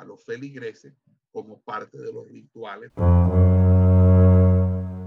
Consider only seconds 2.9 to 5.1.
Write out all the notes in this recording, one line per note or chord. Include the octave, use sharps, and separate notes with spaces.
F2
F#2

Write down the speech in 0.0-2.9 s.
los feligreses como parte de los rituales,